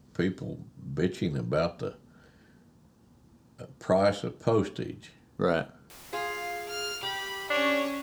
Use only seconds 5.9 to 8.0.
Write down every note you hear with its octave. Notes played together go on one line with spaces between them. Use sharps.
F4 G#4 F5
F6
G4 B5
C#4 D4 C#5